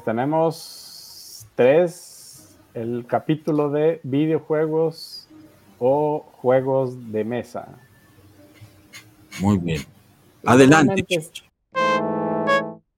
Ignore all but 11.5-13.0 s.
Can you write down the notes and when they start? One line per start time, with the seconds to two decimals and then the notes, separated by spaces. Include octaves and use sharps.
11.74 G#2 E3 A3 C5
12.46 C#5